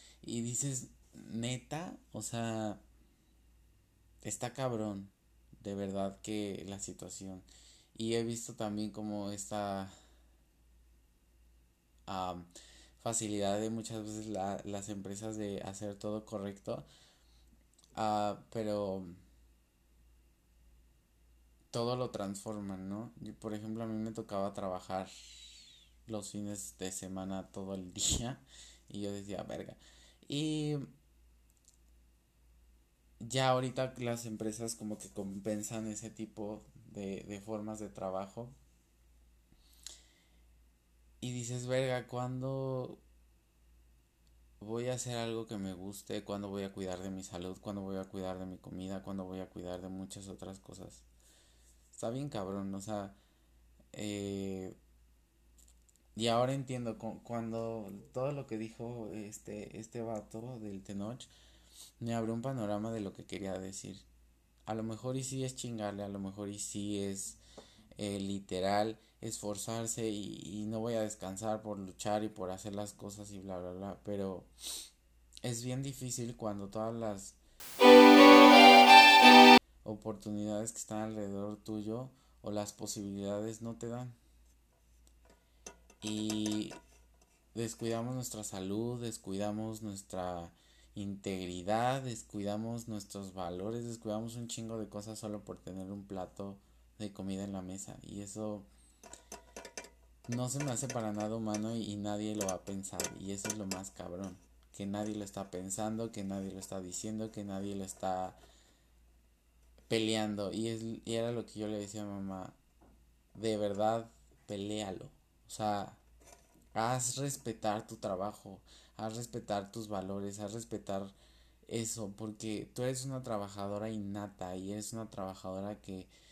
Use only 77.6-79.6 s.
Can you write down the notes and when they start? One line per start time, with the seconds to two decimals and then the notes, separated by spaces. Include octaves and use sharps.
77.81 B3 D4 G4 B4
78.17 B4 C#5
78.51 F5 G5
78.86 G5 A5
79.21 B3 D#4 G4 G5 A5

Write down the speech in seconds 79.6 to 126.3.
oportunidades que están alrededor tuyo o las posibilidades no te dan. Y descuidamos nuestra salud, descuidamos nuestra integridad, descuidamos nuestros valores, descuidamos un chingo de cosas solo por tener un plato de comida en la mesa. Y eso no se me hace para nada humano y, nadie lo va a pensar. Y eso es lo más cabrón. Que nadie lo está pensando, que nadie lo está diciendo, que nadie lo está peleando. Y, es, y era lo que yo le decía a mamá. De verdad, pelealo. O sea, haz respetar tu trabajo, haz respetar tus valores, haz respetar eso, porque tú eres una trabajadora innata y eres una trabajadora que